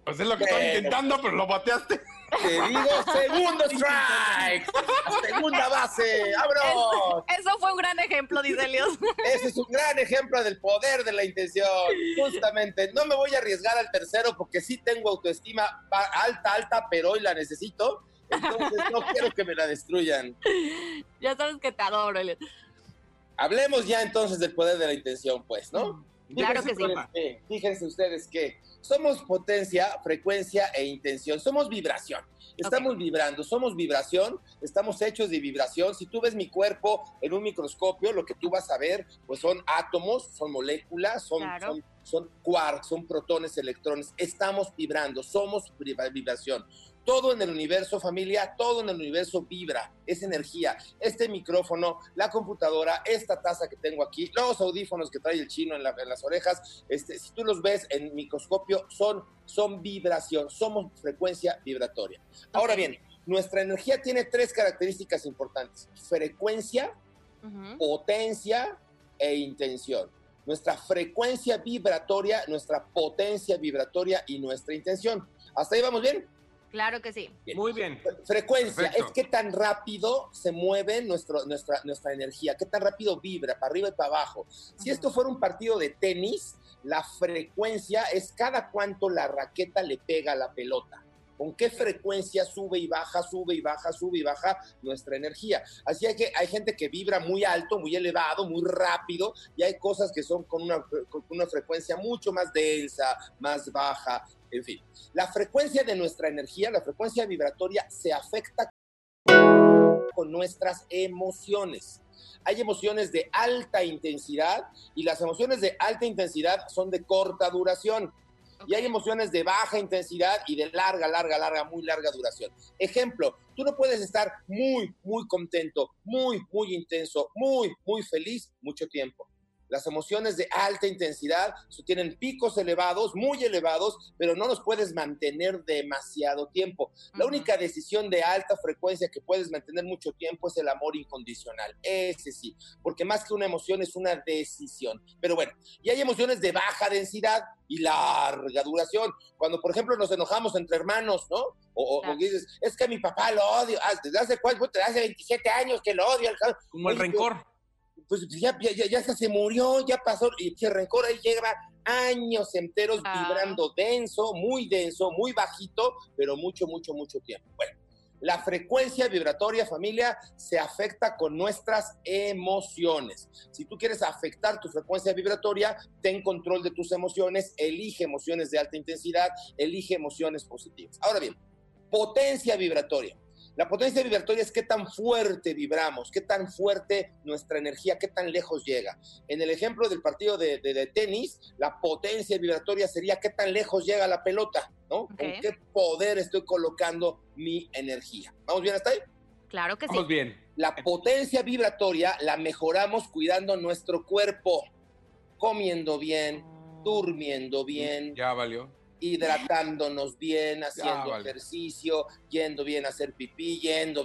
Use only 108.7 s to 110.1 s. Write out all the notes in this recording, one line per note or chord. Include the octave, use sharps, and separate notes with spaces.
E3 G#3 E4 F#4 B4 C#5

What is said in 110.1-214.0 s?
con nuestras emociones. Hay emociones de alta intensidad y las emociones de alta intensidad son de corta duración. Y hay emociones de baja intensidad y de larga, larga, larga, muy larga duración. Ejemplo, tú no puedes estar muy, muy contento, muy, muy intenso, muy, muy feliz mucho tiempo. Las emociones de alta intensidad tienen picos elevados, muy elevados, pero no los puedes mantener demasiado tiempo. La única decisión de alta frecuencia que puedes mantener mucho tiempo es el amor incondicional. Ese sí, porque más que una emoción es una decisión. Pero bueno, y hay emociones de baja densidad y larga duración. Cuando, por ejemplo, nos enojamos entre hermanos, ¿no? O, o- o dices, es que mi papá lo odio. Ah, ¿Desde hace cuánto? Desde hace 27 años que lo odio. Como el Oye, rencor. Pues ya, ya, ya, se murió, ya pasó, y ese rencor ahí lleva años enteros Ah. vibrando denso, muy denso, muy bajito, pero mucho, mucho, mucho tiempo. Bueno, la frecuencia vibratoria, familia, se afecta con nuestras emociones. Si tú quieres afectar tu frecuencia vibratoria, ten control de tus emociones, elige emociones de alta intensidad, elige emociones positivas. Ahora bien, potencia vibratoria. La potencia vibratoria es qué tan fuerte vibramos, qué tan fuerte nuestra energía, qué tan lejos llega. En el ejemplo del partido de, de- de tenis, la potencia vibratoria sería qué tan lejos llega la pelota, ¿no? Con qué poder estoy colocando mi energía. ¿Vamos bien hasta ahí? Claro que sí. Vamos bien. La potencia vibratoria la mejoramos cuidando nuestro cuerpo, comiendo bien, durmiendo bien, Ya valió. Hidratándonos bien, haciendo vale. ejercicio, yendo bien a hacer pipí, yendo